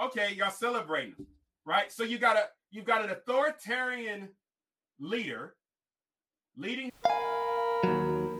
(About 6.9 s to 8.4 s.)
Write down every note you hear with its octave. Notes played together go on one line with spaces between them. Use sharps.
A#4 F5 G#5 B5
D#2 F#3